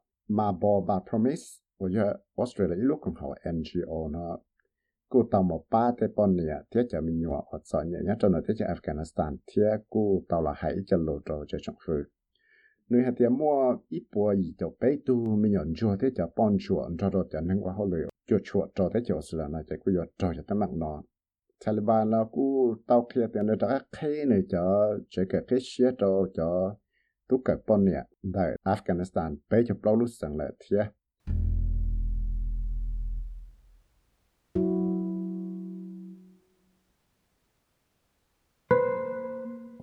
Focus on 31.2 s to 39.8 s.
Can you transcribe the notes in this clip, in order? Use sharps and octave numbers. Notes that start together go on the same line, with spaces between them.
E1 A#1
F#3 E4 F#4
A#3 B4 C5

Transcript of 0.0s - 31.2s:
มาบอบาพรมิสวย ออสเตรเลียลูกของเขา NGO เนาะ กูตามป้าเตปอนเนี่ยเทียจะมีหนัวอดสอนเนี่ยจนเทียจะอัฟกานิสถานเทียกูตาละหายจะโลโจจะชงฟื้น nơi hạt tiệm mua ít bùa gì cho bé tu mình nhận chùa thế cho bon chùa cho rồi cho nên qua họ lười cho chùa cho thế cho sự là nó chạy cứ cho cho cho tấm mạng nó Taliban là cú tao kia tiền nó đã khai này cho chạy cái cái xe cho cho tu cái bon nè tại Afghanistan bé cho bao lúc sang lại thế